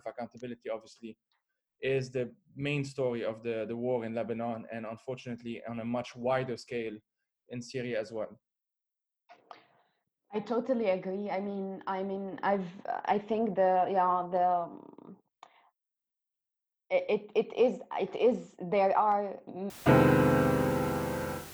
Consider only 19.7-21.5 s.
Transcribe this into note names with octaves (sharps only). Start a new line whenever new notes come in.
C2 F2 D#3 G#3 B3 C4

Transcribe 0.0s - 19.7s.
accountability obviously is the main story of the, the war in lebanon and unfortunately on a much wider scale in syria as well. I totally agree. I mean i mean i've i think the yeah the it, it is it is there are